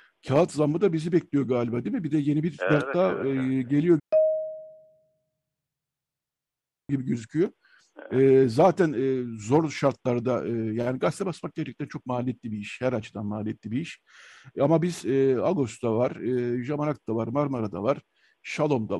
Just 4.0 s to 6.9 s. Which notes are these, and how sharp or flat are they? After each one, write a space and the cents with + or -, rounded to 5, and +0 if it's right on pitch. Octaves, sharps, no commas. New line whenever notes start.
D#5 +15